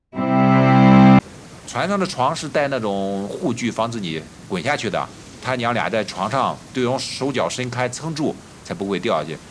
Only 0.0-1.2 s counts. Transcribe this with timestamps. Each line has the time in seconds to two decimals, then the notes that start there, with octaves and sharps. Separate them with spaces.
0.16 C3 G3 C4 E4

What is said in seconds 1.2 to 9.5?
船上的床是带那种护具，防止你滚下去的。他娘俩在床上都用手脚伸开撑住，才不会掉下去。